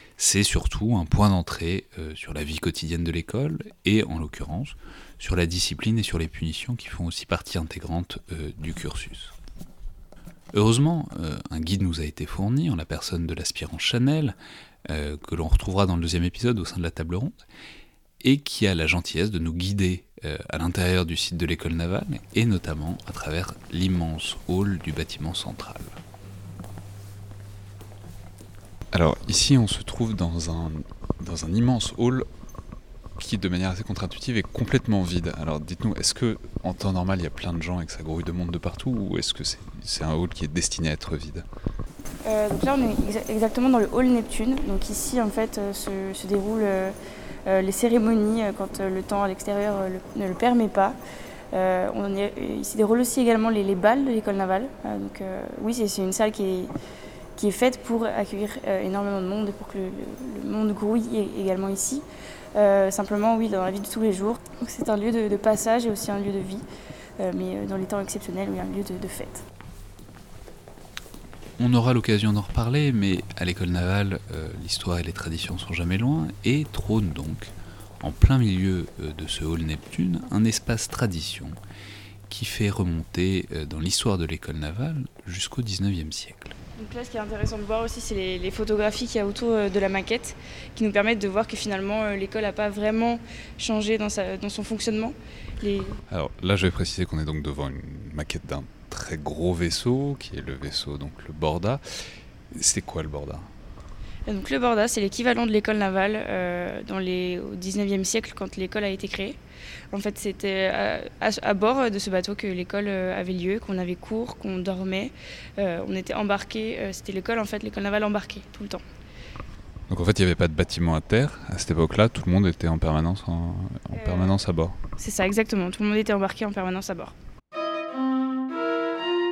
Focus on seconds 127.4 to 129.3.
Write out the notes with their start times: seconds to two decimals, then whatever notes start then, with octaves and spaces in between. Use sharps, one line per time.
127.53 E4 D#5
127.89 C4
128.49 E4 A#4
128.98 F4 A#5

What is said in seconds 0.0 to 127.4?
C'est surtout un point d'entrée sur la vie quotidienne de l'école et en l'occurrence sur la discipline et sur les punitions qui font aussi partie intégrante du cursus. Heureusement, euh, un guide nous a été fourni en la personne de l'aspirant Chanel, euh, que l'on retrouvera dans le deuxième épisode au sein de la table ronde, et qui a la gentillesse de nous guider euh, à l'intérieur du site de l'école navale, et notamment à travers l'immense hall du bâtiment central. Alors ici on se trouve dans un, immense hall qui, de manière assez contre-intuitive, est complètement vide. Alors dites-nous, est-ce que en temps normal il y a plein de gens et que ça grouille de monde de partout, ou est-ce que c'est un hall qui est destiné à être vide? Euh, donc là, on est exactement dans le hall Neptune. Donc ici, en fait, euh, se, déroulent euh, les cérémonies quand le temps à l'extérieur ne le permet pas. on se déroule aussi également les, les balles de l'école navale. donc oui, c'est une salle qui est, qui est faite pour accueillir énormément de monde et pour que le monde grouille également ici. Euh, simplement, oui, dans la vie de tous les jours. C'est un lieu de, passage et aussi un lieu de vie, euh, mais euh, dans les temps exceptionnels, oui, un lieu de, fête. On aura l'occasion d'en reparler, mais à l'école navale, l'histoire et les traditions sont jamais loin, et trône donc, en plein milieu de ce hall Neptune, un espace tradition qui fait remonter dans l'histoire de l'école navale jusqu'au 19e siècle. Donc là, ce qui est intéressant de voir aussi, c'est les, photographies qu'il y a autour euh, de la maquette, qui nous permettent de voir que finalement, euh, l'école n'a pas vraiment changé dans, son fonctionnement. Alors là, je vais préciser qu'on est donc devant une maquette d'un très gros vaisseau, qui est le vaisseau, donc le Borda. C'est quoi le Borda? Donc le Borda, c'est l'équivalent de l'école navale euh, dans les, au 19e siècle quand l'école a été créée. En fait, c'était à, bord de ce bateau que l'école euh, avait lieu, qu'on avait cours, qu'on dormait. Euh, on était embarqué. c'était l'école, en fait, l'école navale embarquée tout le temps. Donc en fait, il n'y avait pas de bâtiment à terre à cette époque-là. Tout le monde était en permanence, en, permanence à bord. C'est ça, exactement. Tout le monde était embarqué en permanence à bord.